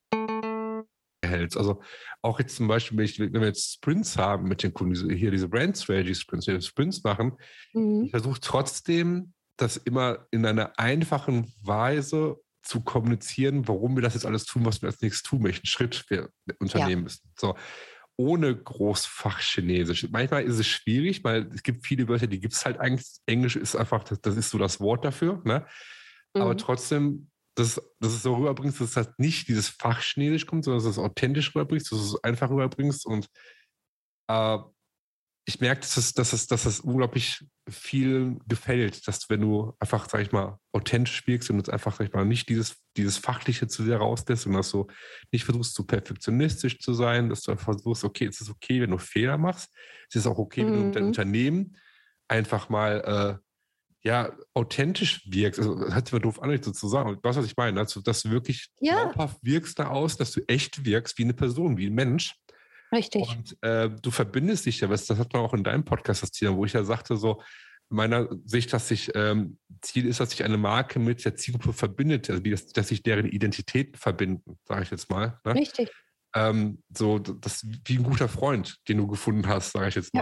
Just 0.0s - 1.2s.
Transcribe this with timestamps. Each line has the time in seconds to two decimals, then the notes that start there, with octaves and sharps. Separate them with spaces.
0.13 A3
0.28 A3
0.43 A3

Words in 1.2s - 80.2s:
hältst. Also auch jetzt zum Beispiel, wenn, ich, wenn wir jetzt Sprints haben mit den Kunden, hier diese Brand Strategy Sprints, die Sprints machen, mhm. ich versuche trotzdem, das immer in einer einfachen Weise zu kommunizieren, warum wir das jetzt alles tun, was wir als nächstes tun, welchen Schritt wir unternehmen ja. müssen. So ohne Großfachchinesisch. Manchmal ist es schwierig, weil es gibt viele Wörter, die gibt es halt eigentlich. Englisch ist einfach, das, das ist so das Wort dafür. Ne? Mhm. Aber trotzdem, dass, dass es so rüberbringst, dass es halt nicht dieses Fachchinesisch kommt, sondern dass es authentisch rüberbringst, dass es einfach rüberbringst und äh, ich merke, dass es, dass, es, dass es unglaublich viel gefällt, dass wenn du einfach, sag ich mal, authentisch wirkst und jetzt einfach, sag ich mal, nicht dieses, dieses Fachliche zu dir rauslässt und dass du nicht versuchst, zu perfektionistisch zu sein, dass du einfach versuchst, okay, es ist okay, wenn du Fehler machst, es ist auch okay, mhm. wenn du mit deinem mhm. Unternehmen einfach mal, äh, ja, authentisch wirkst. Also, das hört sich mal doof an, so zu sagen. Das, was ich meine, also, dass du wirklich ja. glaubhaft wirkst da aus, dass du echt wirkst wie eine Person, wie ein Mensch. Richtig. Und äh, du verbindest dich ja, das hat man auch in deinem Podcast, das Thema, wo ich ja sagte, so, meiner Sicht, dass sich ähm, Ziel ist, dass sich eine Marke mit der Zielgruppe verbindet, also dass, dass sich deren Identitäten verbinden, sage ich jetzt mal. Ne? Richtig. Ähm, so, das wie ein guter Freund, den du gefunden hast, sage ich jetzt ja.